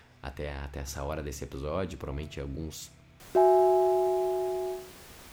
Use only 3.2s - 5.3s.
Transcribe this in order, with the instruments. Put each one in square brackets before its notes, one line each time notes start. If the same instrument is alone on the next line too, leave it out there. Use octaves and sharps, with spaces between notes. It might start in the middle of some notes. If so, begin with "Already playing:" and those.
[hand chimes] F#4 E5 G#5